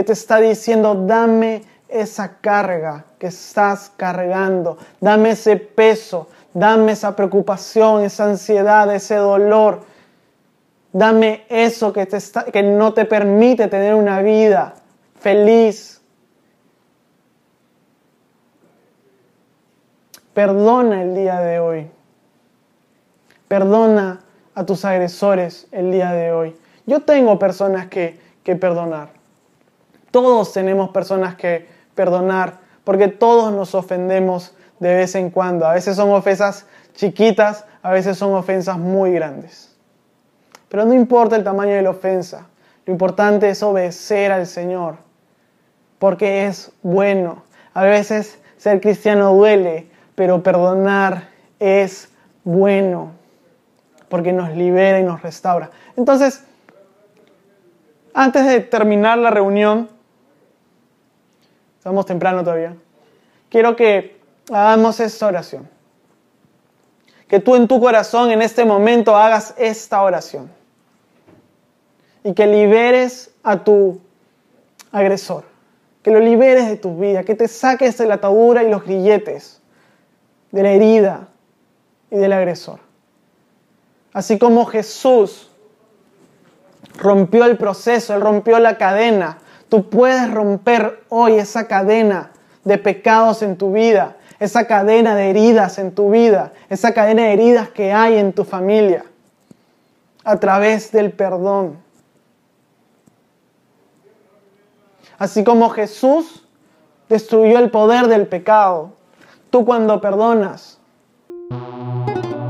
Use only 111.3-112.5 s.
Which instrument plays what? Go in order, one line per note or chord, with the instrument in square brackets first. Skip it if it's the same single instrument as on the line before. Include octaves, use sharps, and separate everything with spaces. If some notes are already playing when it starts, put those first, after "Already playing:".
Already playing: [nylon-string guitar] F4
[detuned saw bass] B2
[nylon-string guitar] G#4
F#4
F4
D4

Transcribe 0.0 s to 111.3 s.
te está diciendo, dame esa carga que estás cargando, dame ese peso, dame esa preocupación, esa ansiedad, ese dolor. Dame eso que, te está, que no te permite tener una vida feliz. Perdona el día de hoy. Perdona a tus agresores el día de hoy. Yo tengo personas que, que perdonar. Todos tenemos personas que, perdonar, porque todos nos ofendemos de vez en cuando. A veces son ofensas chiquitas, a veces son ofensas muy grandes. Pero no importa el tamaño de la ofensa, lo importante es obedecer al Señor, porque es bueno. A veces ser cristiano duele, pero perdonar es bueno, porque nos libera y nos restaura. Entonces, antes de terminar la reunión, Estamos temprano todavía. Quiero que hagamos esta oración. Que tú en tu corazón en este momento hagas esta oración. Y que liberes a tu agresor. Que lo liberes de tu vida. Que te saques de la atadura y los grilletes. De la herida y del agresor. Así como Jesús rompió el proceso, Él rompió la cadena Tú puedes romper hoy esa cadena de pecados en tu vida, esa cadena de heridas en tu vida, esa cadena de heridas que hay en tu familia, a través del perdón. Así como Jesús destruyó el poder del pecado, tú cuando perdonas,